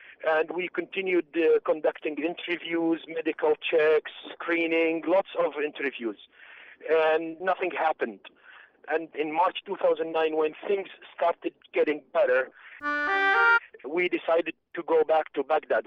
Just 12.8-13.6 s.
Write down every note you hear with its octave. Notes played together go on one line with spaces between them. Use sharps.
D4
G4
A#4